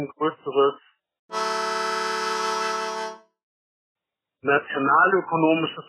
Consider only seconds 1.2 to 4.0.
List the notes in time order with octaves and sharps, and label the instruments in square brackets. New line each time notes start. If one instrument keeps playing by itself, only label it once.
[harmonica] F#3 A3 E4